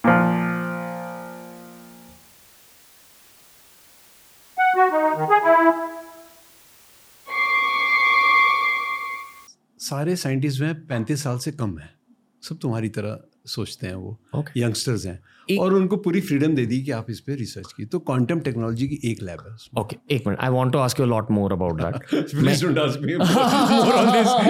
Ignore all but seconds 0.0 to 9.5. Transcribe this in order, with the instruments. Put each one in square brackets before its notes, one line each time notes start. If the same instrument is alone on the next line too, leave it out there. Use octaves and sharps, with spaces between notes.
[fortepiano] A#2 F3
[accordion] F#5
F#4
D#4
D#3
G#4
E4
[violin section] C#6 D6 C7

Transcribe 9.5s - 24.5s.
सारे साइंटिस्ट जो हैं पैंतीस साल से कम हैं सब तुम्हारी तरह सोचते हैं वो Okay. यंगस्टर्स हैं। और उनको पूरी फ्रीडम दे दी कि आप इस पे रिसर्च की तो क्वांटम टेक्नोलॉजी की एक लैब है ओके एक minute I want to ask you lot more about that Please don't ask me more on this.